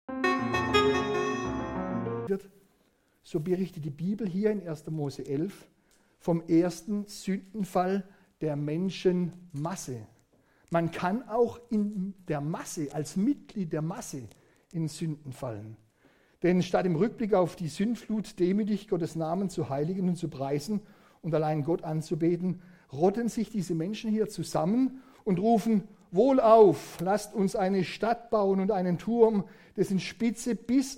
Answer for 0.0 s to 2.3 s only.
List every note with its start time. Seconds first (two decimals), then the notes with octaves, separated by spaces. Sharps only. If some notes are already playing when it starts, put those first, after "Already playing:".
0.09 C4
0.24 C4 F#4
0.39 A#2
0.53 F2 F#4
0.69 F2
0.74 G#4
0.85 C#3
0.94 F#4
0.99 G#3
1.14 C4 F#4
1.29 A#2
1.45 C2
1.60 C4
1.75 F#3
1.90 A#2
2.06 A#3